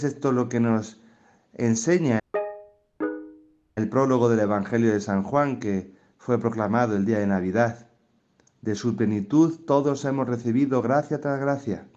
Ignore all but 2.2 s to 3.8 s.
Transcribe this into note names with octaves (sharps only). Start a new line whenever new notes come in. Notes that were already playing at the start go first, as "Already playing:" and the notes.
G#4 D#5 G#5
D#4 G#4 B4